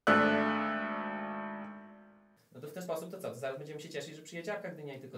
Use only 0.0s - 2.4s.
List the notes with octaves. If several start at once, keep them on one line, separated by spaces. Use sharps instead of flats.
G#1 A3 D4 E5 E6 F#6